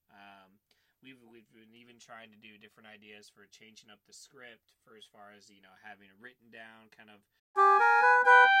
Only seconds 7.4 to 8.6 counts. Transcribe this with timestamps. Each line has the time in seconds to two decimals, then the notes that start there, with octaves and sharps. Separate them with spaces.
7.57 G4 G#5
7.80 A#4
8.02 B4
8.25 B4 G5